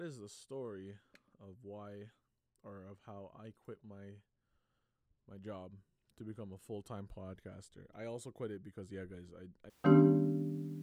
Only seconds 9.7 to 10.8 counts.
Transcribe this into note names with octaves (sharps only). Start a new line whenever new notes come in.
D#3 G3 B3 C#4 D4 G4